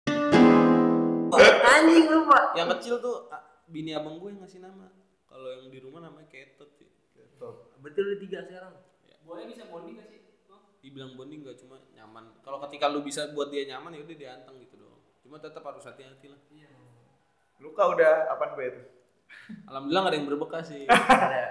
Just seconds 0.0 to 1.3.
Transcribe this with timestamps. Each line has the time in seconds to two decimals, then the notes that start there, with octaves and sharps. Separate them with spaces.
0.07 D4
0.32 E3 G#3 B3 C4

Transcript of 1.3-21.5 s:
Anjing lupa. yang kecil tuh ah, bini abang gue yang ngasih nama. Kalau yang di rumah namanya Ketot sih. Betul lu tiga sekarang. Buaya bisa bonding gak sih? Dibilang bonding gak cuma nyaman. Kalau ketika lu bisa buat dia nyaman ya udah dianteng gitu doang. Cuma tetap harus hati-hati lah. Luka udah apaan gue itu? Alhamdulillah gak ada yang berbekas sih.